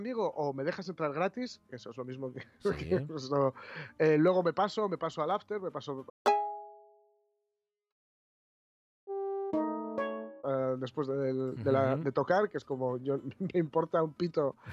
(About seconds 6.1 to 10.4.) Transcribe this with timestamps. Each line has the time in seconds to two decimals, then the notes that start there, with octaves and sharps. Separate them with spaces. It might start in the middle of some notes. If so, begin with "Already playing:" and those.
6.26 G#4 E5 G#5
9.09 G4
9.53 A3 D#4
9.98 C#5